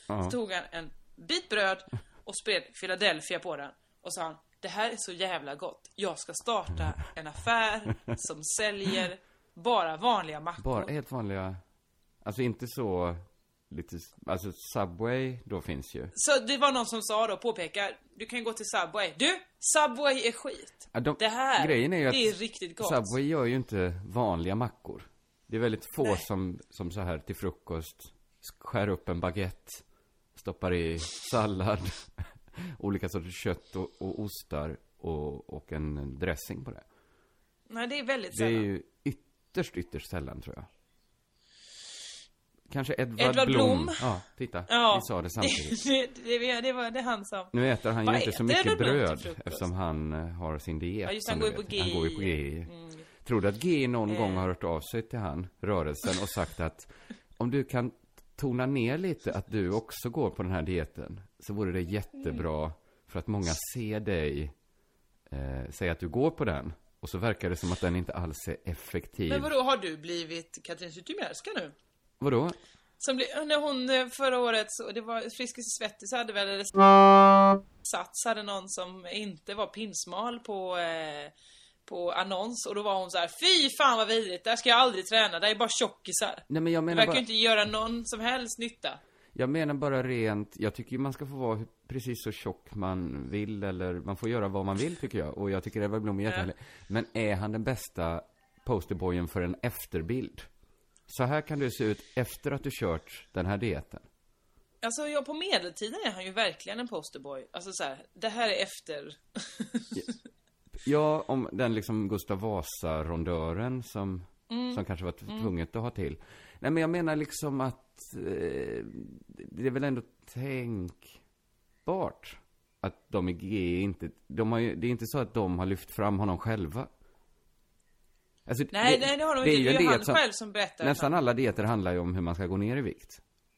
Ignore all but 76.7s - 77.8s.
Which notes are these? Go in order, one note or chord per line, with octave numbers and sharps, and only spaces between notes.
G3 G4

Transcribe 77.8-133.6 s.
Sats hade någon som inte var pinsmal på, eh, på annons och då var hon så här: Fy fan vad vidrigt, där ska jag aldrig träna, det är bara tjockisar. Nej men jag Det menar verkar bara... inte göra någon som helst nytta. Jag menar bara rent, jag tycker ju man ska få vara precis så tjock man vill eller man får göra vad man vill tycker jag. Och jag tycker Edvard Blom är jättehärlig. Men är han den bästa posterboyen för en efterbild? Så här kan det se ut efter att du kört den här dieten. Alltså jag, på medeltiden är han ju verkligen en posterboy. Alltså så här, det här är efter. Ja, om den liksom Gustav Vasa-rondören som, som kanske var tvunget att ha till. Nej, men jag menar liksom att eh, det är väl ändå tänkbart att de i G inte, de har ju, det är inte så att de har lyft fram honom själva. Alltså, Nej, nej det har de är inte. ju Det är ju han som- själv som berättar. Nästan alla dieter handlar ju om hur man ska gå ner i vikt.